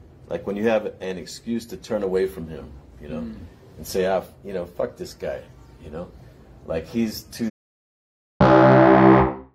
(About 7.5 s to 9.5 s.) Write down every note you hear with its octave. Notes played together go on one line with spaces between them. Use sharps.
C2